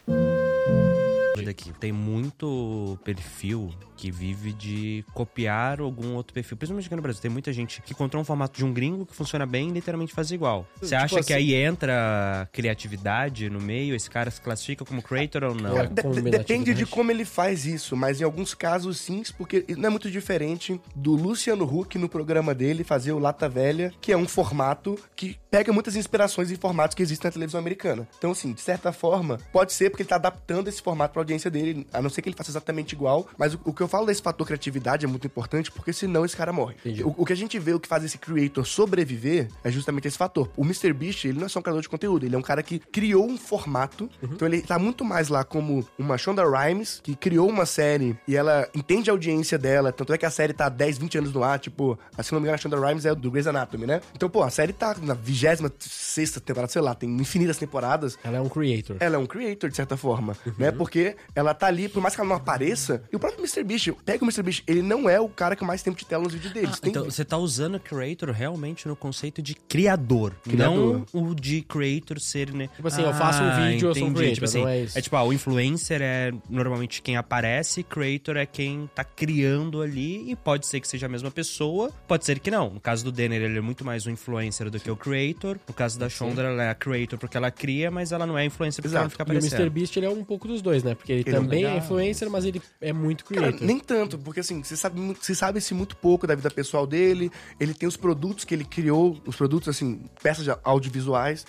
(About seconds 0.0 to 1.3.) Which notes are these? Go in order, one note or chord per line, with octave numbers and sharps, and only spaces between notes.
F2 E3 A#3 C5
D2 C3 F3 A3